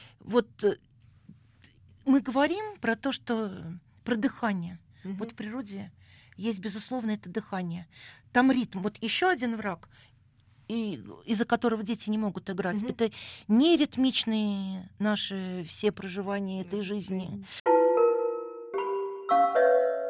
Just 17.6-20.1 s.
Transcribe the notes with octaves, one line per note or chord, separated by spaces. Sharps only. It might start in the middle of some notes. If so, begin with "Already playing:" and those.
E4 F4 B4 A5
A#4
G4 B5
C#4 F5 C#6 D6 E6
B4 C#5 D#5 E5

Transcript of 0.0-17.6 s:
Вот э, мы говорим про то, что про дыхание. Мгм. Вот в природе есть, безусловно, это дыхание. Там ритм. Вот еще один враг, и, из-за которого дети не могут играть, Мгм. это не ритмичные наши все проживания этой жизни.